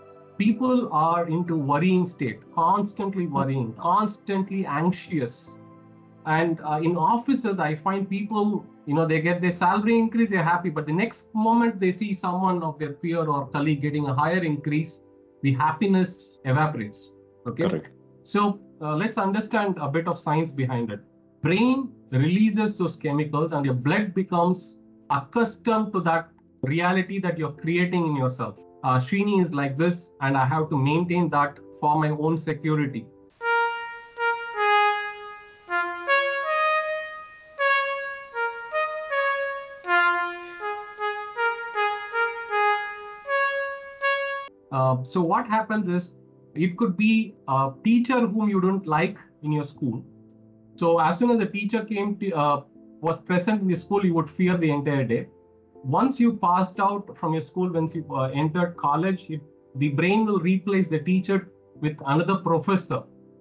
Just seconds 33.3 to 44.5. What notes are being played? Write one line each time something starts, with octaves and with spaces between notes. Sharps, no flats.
A#4
A#4
G#4
F4
C#5
D#5
C#5
A#4
D#5
C#5
F4
G#4
G#4
A#4
G#4
A#4
G#4
C#5
C#5